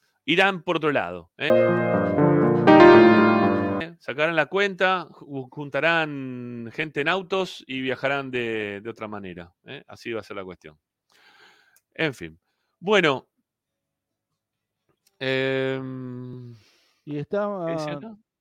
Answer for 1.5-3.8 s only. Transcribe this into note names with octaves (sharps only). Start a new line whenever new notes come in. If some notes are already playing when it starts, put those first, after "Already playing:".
Already playing: A#2 C5 D#5
F3
G2
D3 F3
A#2
G3 D#4 G4
F4
A2
G3
G2